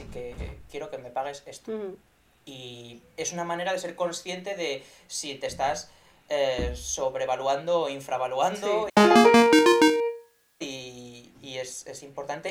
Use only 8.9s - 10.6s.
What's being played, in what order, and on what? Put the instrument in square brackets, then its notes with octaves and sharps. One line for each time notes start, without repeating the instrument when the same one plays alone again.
[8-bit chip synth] G#3 [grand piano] G#4
[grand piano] F4
G#4
[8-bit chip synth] A#3
[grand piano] A#4
[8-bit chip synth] A#3
D#4
F4
D#4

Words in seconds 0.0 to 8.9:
que quiero que me pagues esto. Y es una manera de ser consciente de si te estás eh, sobrevaluando o infravaluando